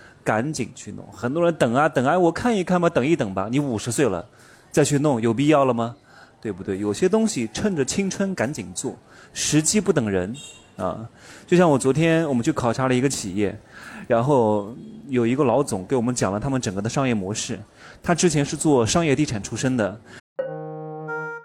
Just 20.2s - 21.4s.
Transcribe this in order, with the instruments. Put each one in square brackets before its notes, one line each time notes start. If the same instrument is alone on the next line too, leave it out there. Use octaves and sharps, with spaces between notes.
[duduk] D#3 [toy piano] C5
[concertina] A#4